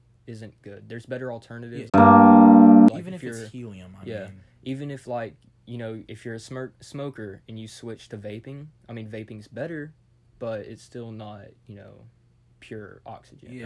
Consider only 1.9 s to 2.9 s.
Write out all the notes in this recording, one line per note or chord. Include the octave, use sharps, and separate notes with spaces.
G2 A#3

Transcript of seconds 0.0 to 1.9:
isn't good. There's better yeah, alternatives.